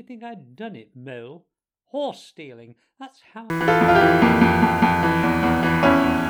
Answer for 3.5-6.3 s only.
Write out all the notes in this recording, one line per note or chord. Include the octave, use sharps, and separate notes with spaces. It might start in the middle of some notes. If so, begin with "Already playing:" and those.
Already playing: E3
E3
F4 A4
F2
F4
E4 G4
E3
F2 A#3
F2
F2
F2
E3
E2
E2
E3
E2 C#4 E4
E2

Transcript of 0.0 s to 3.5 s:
think I'd done it, Mole? Horse stealing, that's how